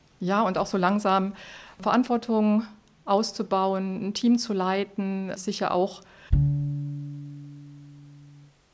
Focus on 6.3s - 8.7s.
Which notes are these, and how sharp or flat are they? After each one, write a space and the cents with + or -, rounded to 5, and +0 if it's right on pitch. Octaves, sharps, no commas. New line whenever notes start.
D3 -35